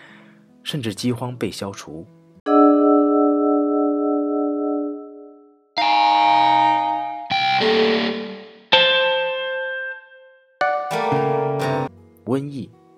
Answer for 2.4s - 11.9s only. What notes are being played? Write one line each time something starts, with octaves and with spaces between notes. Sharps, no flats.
D4 G#4 D5 D#5 F#5 E6
D#4 F5 G#5
C2 G5
G3 A3 A#3
C5 A5
D5 F#5
G3 A3 A#3
C#3 A#4
G2 C3 A#5